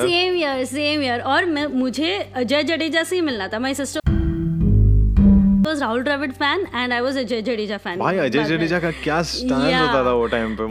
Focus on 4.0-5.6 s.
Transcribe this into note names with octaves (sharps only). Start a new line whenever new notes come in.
E3
G#1
G3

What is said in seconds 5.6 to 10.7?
was Rahul Dravid fan and I was Ajay Jadeja fan भाई अजय जडेजा का क्या स्टैंड होता था वो टाइम पे?